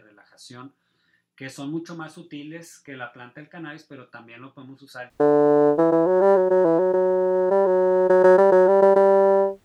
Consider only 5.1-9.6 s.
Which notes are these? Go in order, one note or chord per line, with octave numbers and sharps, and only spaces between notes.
D3
E3
E3
F#3
G3
F#3
F#3
E3
F#3
F#3
G3
F#3
F#3
F#3
G3
F#3
G3
G3
G3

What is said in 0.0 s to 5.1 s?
relajación que son mucho más sutiles que la planta del cannabis, pero también lo podemos usar